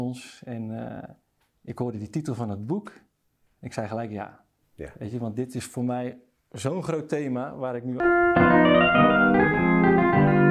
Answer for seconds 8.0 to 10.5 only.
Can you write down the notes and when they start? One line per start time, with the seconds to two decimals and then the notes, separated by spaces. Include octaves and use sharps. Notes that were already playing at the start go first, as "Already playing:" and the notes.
Already playing: F4
8.36 F3 B3 F4
8.50 D#4
8.65 D5
8.75 D#5
8.81 F5
8.95 D#3 G3 B3 D#5
9.10 F5
9.34 G4
9.40 G#4
9.54 F3 G#3 C4 G#4
9.84 G4
9.98 F4
10.13 D3 G3 B3 G4
10.27 F4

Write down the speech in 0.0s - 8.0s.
ons en eh, ik hoorde die titel van het boek. Ik zei gelijk ja. Ja. Weet je, want dit is voor mij zo'n groot thema waar ik nu